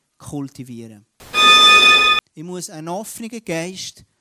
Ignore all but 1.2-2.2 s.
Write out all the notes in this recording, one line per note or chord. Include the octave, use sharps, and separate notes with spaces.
D#6 A6